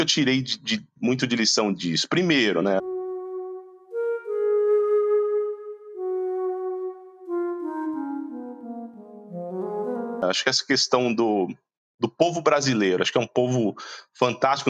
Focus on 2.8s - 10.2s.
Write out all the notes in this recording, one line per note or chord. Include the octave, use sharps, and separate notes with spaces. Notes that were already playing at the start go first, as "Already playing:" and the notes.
Already playing: F#4
A#4
G#4
F#4
F4
D#4
C#4
B3
A#3
G#3
F3
F#3
G#3
B3
A#3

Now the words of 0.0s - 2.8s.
tirei de, de, muito de lição disso? Primeiro, né?